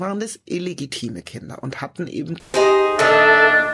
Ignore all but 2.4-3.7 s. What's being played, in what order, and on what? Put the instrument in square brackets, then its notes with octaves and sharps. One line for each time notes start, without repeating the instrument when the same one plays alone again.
[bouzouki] D#4 G#4 C5 [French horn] G4
[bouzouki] A#2 D#3 [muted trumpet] D4 [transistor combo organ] A4 E5 [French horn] D#5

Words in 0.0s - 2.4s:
waren das illegitime Kinder und hatten eben